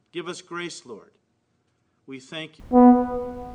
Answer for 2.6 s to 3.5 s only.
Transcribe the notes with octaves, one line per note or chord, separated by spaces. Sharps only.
B3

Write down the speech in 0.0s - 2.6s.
Give us grace, Lord. We thank